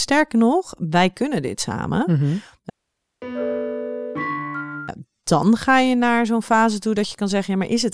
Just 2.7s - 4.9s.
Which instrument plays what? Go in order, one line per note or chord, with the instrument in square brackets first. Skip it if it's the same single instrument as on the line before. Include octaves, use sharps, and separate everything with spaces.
[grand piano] B3
[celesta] A4 B4 D5
[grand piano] D3 [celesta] D4 C#6 B6
[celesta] F6